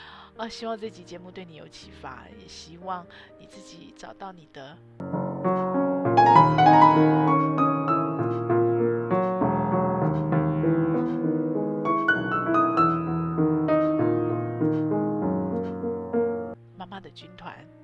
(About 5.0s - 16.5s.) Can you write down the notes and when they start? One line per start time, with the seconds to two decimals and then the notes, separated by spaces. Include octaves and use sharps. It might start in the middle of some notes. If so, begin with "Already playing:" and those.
Already playing: F#1 F#2
5.13 F#1
5.44 F#3
5.74 C#4
6.05 A#2
6.17 G#5
6.26 A#5
6.35 D#2 B5
6.58 F#5
6.66 D#4 G#5
6.73 A#5
6.81 B5
6.96 D#3
7.27 C#4 C#6
7.57 C#4 D#6
7.88 E4 E6
8.19 A#2
8.50 A#2
8.80 A#3
9.10 F#3
9.41 E1
9.72 F#3
10.02 D#2
10.32 D#2
10.63 E3
10.94 B3
11.24 D#3
11.55 G#3
11.85 E4 C#6
12.08 F#6
12.16 B1
12.32 E6
12.46 E4
12.54 D#6
12.77 E2 E6
13.07 E2
13.38 D#3
13.68 D#4
13.99 A#2
14.30 A#2
14.61 D#3
14.91 G#3
15.22 F#2
15.52 A#3
15.83 A#3
16.13 A#3